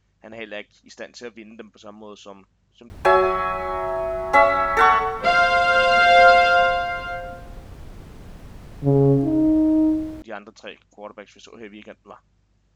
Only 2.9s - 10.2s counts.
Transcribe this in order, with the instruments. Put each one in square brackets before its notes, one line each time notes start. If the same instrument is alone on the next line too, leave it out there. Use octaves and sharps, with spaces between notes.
[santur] F#3 E5 G#5
C#4 E5
A4 F#5 C#6
[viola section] C5 F5
[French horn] C#3
D#4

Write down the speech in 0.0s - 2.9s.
han er heller ikke i stand til at vinde dem på samme måde, som, som